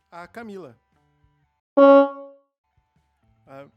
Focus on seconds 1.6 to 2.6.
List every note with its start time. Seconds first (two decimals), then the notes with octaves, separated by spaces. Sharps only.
1.77 C#4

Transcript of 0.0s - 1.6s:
A Camila.